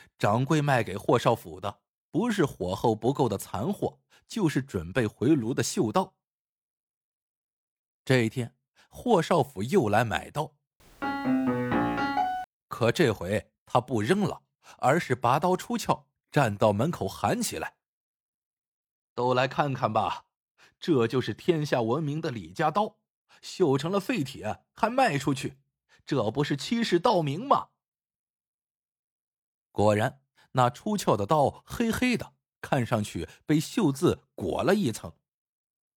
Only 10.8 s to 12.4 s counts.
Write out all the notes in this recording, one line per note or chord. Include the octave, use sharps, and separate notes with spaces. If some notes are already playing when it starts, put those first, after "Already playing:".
C#4
C3
B2
A#1
C#4
F#5